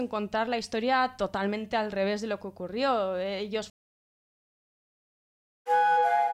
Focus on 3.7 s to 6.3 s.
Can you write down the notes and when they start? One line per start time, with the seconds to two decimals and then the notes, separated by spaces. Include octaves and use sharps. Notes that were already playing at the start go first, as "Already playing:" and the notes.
5.68 B4 G#5
6.03 F5